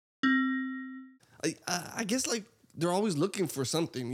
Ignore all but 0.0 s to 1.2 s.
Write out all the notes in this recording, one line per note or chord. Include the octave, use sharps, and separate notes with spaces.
C4